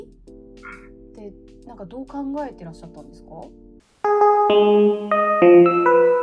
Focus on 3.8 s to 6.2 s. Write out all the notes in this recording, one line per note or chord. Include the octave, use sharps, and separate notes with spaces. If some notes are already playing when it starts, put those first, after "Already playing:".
G#4
G#4
G#3
D#5
F3
E6
B4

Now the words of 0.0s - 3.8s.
ってなんかどう考えてらっしゃったんですか？